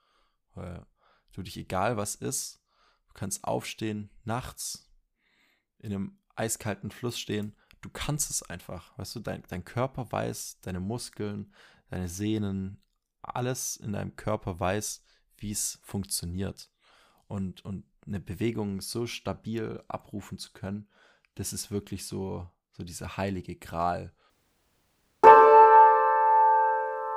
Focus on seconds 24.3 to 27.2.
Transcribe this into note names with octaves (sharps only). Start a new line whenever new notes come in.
A4 C5 D5 A5